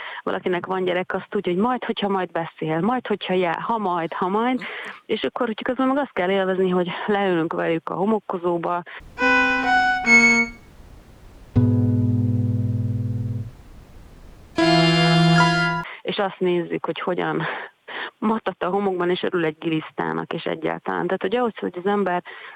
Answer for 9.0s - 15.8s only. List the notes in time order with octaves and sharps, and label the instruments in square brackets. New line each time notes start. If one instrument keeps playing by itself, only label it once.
[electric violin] C4 B4
F#5
A#3 C#7
[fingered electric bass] G#2 B2 B3
[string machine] E3 [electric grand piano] E4 [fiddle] F4 F5
[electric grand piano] B5 F6 G#6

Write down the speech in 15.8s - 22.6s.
és azt nézzük, hogy hogyan matat a homokban, és örül egy gilisztának, és egyáltalán. Tehát, hogy ahhoz, hogy az ember